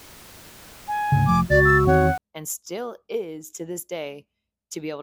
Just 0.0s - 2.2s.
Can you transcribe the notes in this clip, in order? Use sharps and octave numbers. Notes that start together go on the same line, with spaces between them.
G#5
D2 G#2 C#3
F1 F3 A3 D6
C#2 F#4 D5 A6
E6
E2 D#3 C4 C#5 F#5